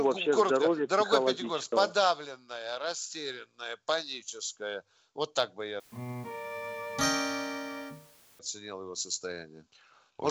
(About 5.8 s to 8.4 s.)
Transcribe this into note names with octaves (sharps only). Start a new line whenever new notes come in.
B2
A#4 D5
C#4 D#5 G5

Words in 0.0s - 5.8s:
ему вообще коротко. здоровья Дорогой Пятигорск, подавленное, растерянное, паническое. Вот так бы я